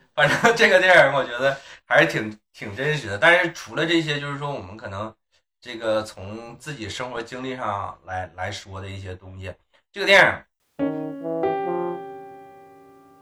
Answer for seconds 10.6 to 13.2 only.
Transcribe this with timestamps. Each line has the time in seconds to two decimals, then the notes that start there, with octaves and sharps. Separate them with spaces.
10.79 D#3 C#4
11.22 E3
11.43 G4
11.65 F3